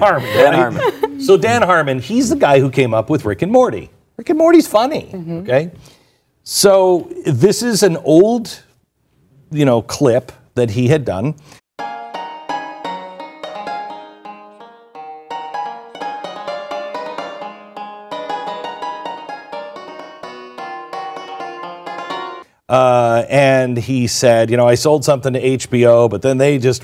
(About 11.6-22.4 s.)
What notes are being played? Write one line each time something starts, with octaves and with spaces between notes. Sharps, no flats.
A#3 F5 G#5
D#4 F#5 A#5
D#4 G#5 B5
F#3 F#5 A#5
D#4
D#5 F#5
G#3
F5 G#5
D#4
G#3
A#3
D#3
D#3 F#5 A#5
G#5 B5
A#3
F#5
D#4 F5 G#5
D#5 F#5
G#3
D5 F5
G#3 D5 F5
B4 D#5
D#4
D5 F5
G#3
G#3
D4 B4 D#5
G#4 B4
G#3 B4 D#5
F#5 A#5
D#4 G#5 B5
F#5 A#5
D#4
F5 G#5
G#3 A#4 D5
F#4
D#4
F#4
B3 F#4
D#3 F4
D#3 F#4
F#4
D#3
F4
F3
F4 G#4
F4
F#4 A#4